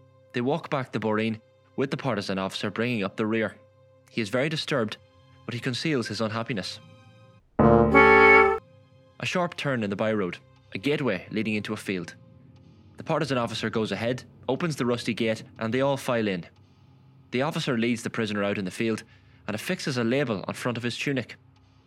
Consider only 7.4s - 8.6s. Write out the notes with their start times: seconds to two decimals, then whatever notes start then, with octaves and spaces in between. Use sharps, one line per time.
7.59 D2 A#2
7.92 C#4 G4 A4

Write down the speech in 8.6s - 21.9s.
A sharp turn in the byroad, a gateway leading into a field. The partisan officer goes ahead, opens the rusty gate, and they all file in. The officer leads the prisoner out in the field and affixes a label on front of his tunic.